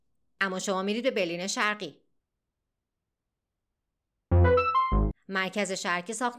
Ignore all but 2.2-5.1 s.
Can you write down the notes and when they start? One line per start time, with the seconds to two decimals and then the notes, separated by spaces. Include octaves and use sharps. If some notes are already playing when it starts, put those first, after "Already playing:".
4.31 F2
4.44 B4
4.57 E6
4.74 C6
4.92 G#1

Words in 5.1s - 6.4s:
مرکز شهر که